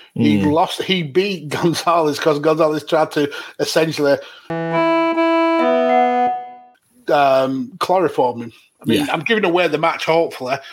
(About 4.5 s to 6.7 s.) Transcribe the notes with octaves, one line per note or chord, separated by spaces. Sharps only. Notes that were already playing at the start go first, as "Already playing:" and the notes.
Already playing: E3
E4
E4
B3 E5
F#5